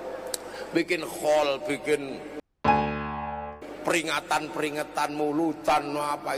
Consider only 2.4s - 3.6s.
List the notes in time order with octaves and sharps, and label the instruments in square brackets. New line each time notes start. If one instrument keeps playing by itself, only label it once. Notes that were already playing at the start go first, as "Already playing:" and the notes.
[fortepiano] D2 G#5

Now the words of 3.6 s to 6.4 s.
peringatan-peringatan mulutan apa.